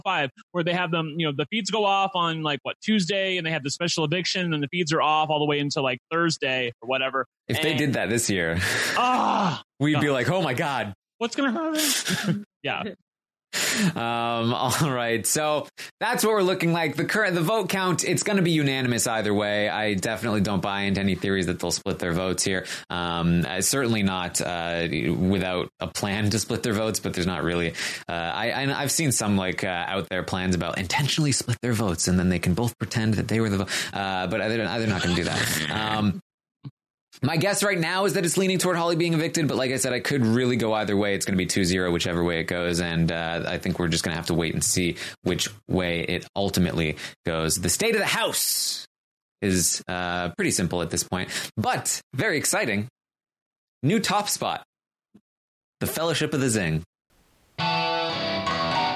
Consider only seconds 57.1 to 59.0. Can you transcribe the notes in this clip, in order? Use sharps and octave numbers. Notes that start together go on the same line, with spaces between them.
E3 F#5 A5 C#6
G2 E4 C#5 D5
E2 C#6 D#6
C3 D4 F#5 A#5